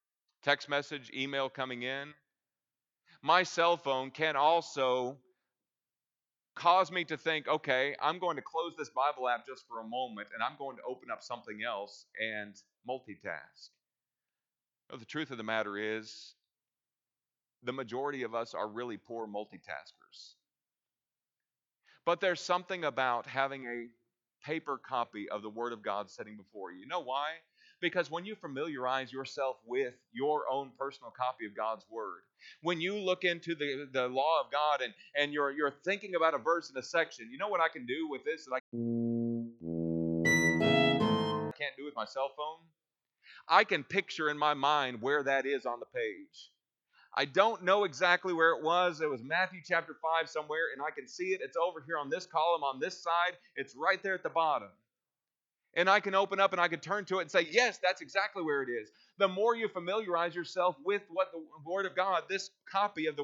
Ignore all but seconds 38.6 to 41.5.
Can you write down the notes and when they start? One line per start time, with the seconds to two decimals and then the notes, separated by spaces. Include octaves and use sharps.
38.73 A#2
39.62 E2
40.25 D#3 B6
40.60 C#3 A#3 G#4 E5
41.00 G#2 D#3 A3 C6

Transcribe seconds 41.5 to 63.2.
can't do with my cell phone? I can picture in my mind where that is on the page. I don't know exactly where it was. It was Matthew chapter 5 somewhere, and I can see it. It's over here on this column on this side. It's right there at the bottom. And I can open up and I can turn to it and say, Yes, that's exactly where it is. The more you familiarize yourself with what the Word of God, this copy of the